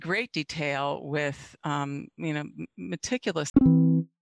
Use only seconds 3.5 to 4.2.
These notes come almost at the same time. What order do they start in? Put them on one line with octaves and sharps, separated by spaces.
C#4 C4 E3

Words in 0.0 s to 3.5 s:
great detail with um, you know meticulous